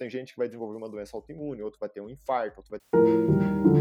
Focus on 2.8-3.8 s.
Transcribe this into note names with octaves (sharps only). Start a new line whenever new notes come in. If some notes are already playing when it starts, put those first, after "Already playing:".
A2 F3 A#4
D#2 D#3 G3
D3 F3